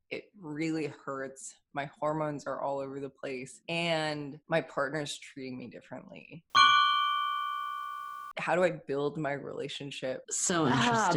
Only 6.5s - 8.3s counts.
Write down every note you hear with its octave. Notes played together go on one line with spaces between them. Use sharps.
C#6 D6 F#6 D7 F#7 G7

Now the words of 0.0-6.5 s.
It really hurts. My hormones are all over the place, and my partner's treating me differently.